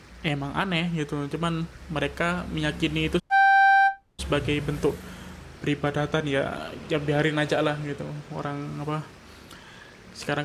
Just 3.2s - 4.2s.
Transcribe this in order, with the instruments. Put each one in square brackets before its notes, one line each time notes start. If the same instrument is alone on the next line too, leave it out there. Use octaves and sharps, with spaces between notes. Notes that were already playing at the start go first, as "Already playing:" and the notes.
[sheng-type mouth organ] G5